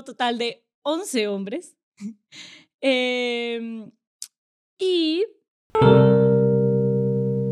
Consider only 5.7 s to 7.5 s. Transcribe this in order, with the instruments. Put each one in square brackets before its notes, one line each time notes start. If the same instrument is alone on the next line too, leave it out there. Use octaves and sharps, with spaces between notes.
[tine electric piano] A4
C3 G3 A#4